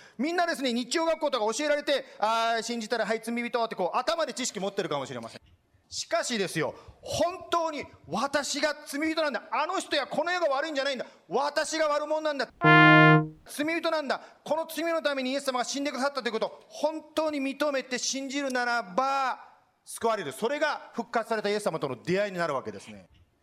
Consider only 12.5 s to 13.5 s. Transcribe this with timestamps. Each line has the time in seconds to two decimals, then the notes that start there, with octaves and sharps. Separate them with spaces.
12.64 D#3 F4